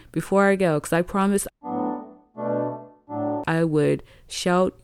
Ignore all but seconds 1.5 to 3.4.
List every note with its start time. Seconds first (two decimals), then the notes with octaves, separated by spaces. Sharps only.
1.64 A2 F#3 B3 D4
2.37 B2 A3 D4
3.09 A2 F#3 D4